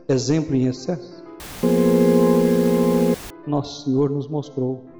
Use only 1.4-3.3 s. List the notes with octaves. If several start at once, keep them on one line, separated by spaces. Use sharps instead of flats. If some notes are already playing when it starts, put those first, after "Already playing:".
F3 A#3 B3 G#4 C5